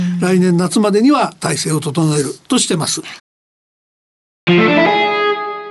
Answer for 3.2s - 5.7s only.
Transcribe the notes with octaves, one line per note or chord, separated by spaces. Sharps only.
F3
A3
D4
E4
G#4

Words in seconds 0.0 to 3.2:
来年夏までには体制を整えるとしてます。